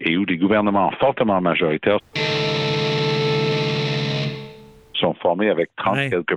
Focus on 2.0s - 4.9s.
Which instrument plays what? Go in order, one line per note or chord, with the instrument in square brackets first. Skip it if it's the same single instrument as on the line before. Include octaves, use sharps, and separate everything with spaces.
[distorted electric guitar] C#2 D#3 [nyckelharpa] A4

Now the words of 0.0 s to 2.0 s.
et où des gouvernements fortement majoritaires